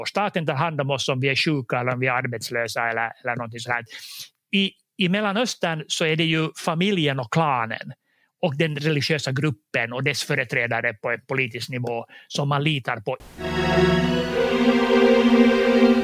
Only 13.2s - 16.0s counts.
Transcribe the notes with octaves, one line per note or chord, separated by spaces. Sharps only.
D#2 F3 F#4 E5 A#5 G#6
B3 F#6
A#3 B3 G4 A#4 C5